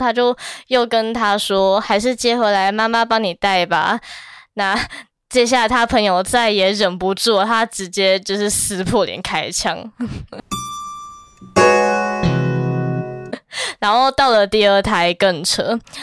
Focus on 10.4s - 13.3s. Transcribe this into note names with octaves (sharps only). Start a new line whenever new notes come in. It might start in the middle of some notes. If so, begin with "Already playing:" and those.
D6
G#3 F#4 B4 C#5 D#5
C3 E3 F3